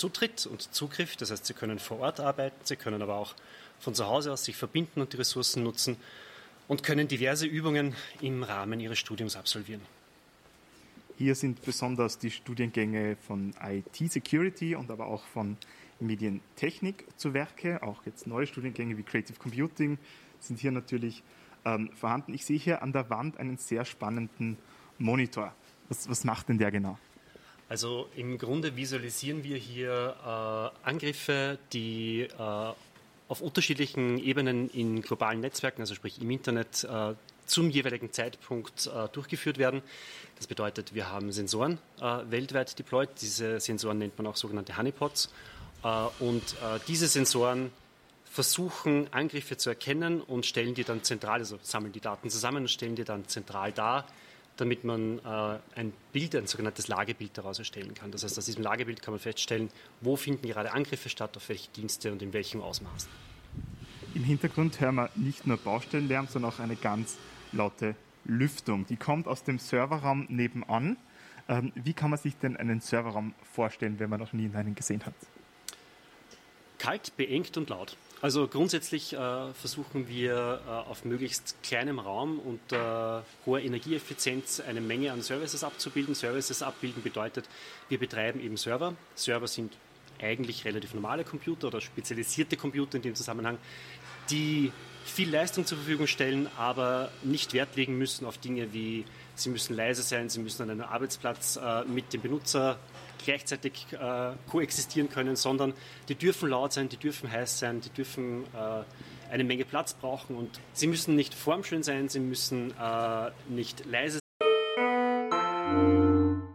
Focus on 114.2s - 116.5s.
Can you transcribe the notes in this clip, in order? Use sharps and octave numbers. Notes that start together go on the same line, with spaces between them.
A4 D#5
B3
F3 A5 C6 E6
F#2 D4